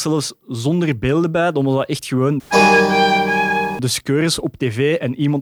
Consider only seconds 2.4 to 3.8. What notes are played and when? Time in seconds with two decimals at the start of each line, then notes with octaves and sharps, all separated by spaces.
2.52 F#2 D#3 G3 A#3 D#4 G#5
2.91 G5
3.28 G#5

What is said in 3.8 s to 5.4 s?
de scores op tv en iemand